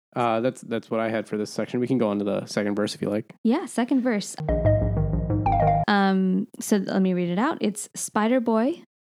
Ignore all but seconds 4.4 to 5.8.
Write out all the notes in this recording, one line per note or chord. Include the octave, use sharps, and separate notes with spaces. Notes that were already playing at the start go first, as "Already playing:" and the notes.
Already playing: D#3
A#1 D#5
G#2 D#5
A#1
D#3
A#1
G#2
G#1 G5
F5
D#3 D#5
F5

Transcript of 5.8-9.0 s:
Um, so let me read it out. It's Spider Boy,